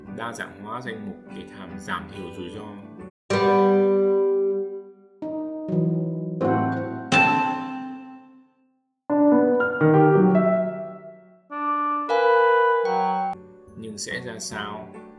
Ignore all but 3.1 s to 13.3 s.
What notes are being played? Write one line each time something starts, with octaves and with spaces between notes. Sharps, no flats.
G3 B3
D#4
E3 F#3
A2 C4 F#4 C5 F#5
C4 A5
D4
B3
F6
D#3
G4
F#3
E5
D4
A#4 B4 F5 G#5
F#3 G5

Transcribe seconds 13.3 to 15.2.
Nhưng sẽ ra sao